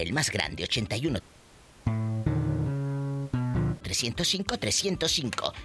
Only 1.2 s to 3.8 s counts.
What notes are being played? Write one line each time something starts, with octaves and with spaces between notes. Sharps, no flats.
A2
E2 A#2 D3 D#3
C#3
B2
C#2 A#2 D3 F3